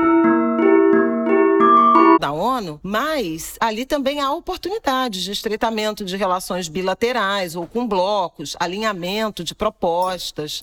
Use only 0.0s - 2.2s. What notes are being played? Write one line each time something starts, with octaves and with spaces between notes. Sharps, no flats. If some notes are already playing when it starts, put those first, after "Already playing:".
Already playing: E4 E6
A#3
E4 G4
A#3
E4 G4
A#3 D6
C#6
E4 G4 B5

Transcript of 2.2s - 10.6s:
da ONU, mas ali também há oportunidades de estreitamento de relações bilaterais ou com blocos, alinhamento de propostas.